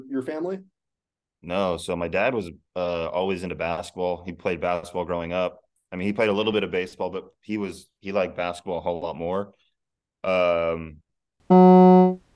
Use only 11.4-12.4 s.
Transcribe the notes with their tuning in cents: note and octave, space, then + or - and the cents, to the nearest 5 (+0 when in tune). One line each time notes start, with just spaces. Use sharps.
F#3 -15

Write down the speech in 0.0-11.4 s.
your family? No. So my dad was uh, always into basketball. He played basketball growing up. I mean, he played a little bit of baseball, but he was he liked basketball a whole lot more. Um,